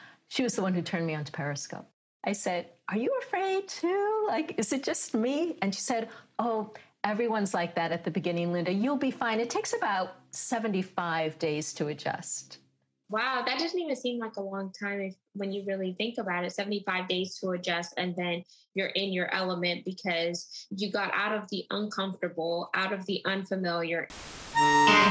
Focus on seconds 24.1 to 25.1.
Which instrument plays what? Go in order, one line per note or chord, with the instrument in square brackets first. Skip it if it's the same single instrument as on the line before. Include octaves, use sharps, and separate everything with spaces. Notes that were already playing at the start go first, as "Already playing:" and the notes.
[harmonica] D3 A#5
[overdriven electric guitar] G3 G#3